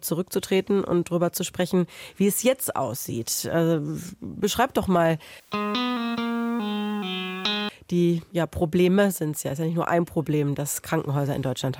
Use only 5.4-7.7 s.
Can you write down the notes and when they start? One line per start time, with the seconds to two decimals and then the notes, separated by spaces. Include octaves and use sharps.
5.54 G#3
5.75 B3
5.97 A#3
6.18 A#3
6.59 G#3
7.02 F#3
7.45 G#3